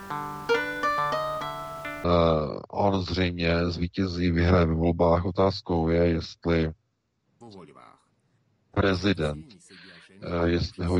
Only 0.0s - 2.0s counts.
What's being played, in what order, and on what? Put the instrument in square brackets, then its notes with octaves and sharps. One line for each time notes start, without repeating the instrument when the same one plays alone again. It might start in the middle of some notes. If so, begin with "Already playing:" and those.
Already playing: [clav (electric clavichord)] G3
D3
[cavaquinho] A#4
[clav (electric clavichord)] D4 [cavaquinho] B4
[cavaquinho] D5
[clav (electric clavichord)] D3
[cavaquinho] D#5
[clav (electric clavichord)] D3 [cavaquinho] E5
[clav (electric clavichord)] D4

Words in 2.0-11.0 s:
on zřejmě zvítězí, vyhraje ve volbách. Otázkou je, jestli prezident, uh, jestli ho